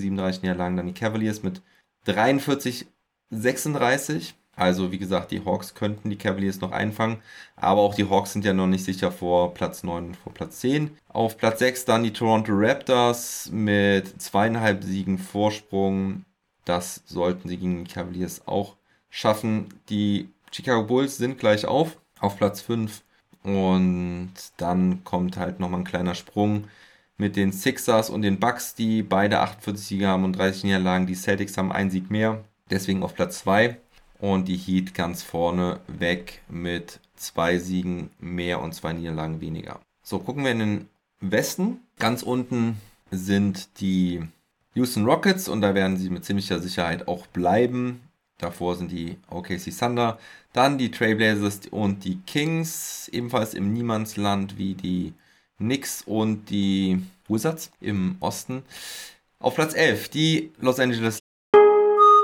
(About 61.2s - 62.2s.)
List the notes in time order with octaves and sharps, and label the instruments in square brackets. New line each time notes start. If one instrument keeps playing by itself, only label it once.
[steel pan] G#4
[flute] D#6